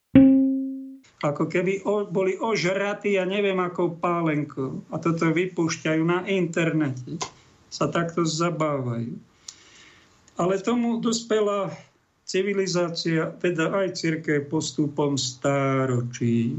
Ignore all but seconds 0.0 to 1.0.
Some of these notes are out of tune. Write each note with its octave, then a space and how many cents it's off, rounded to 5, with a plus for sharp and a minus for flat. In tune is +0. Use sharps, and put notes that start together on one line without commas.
C4 +35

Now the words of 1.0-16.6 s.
ako keby boli ožratí a neviem ako pálenko. A toto vypúšťajú na internete. Sa takto zabávajú. Ale tomu dospela civilizácia, teda aj církev postupom stáročí.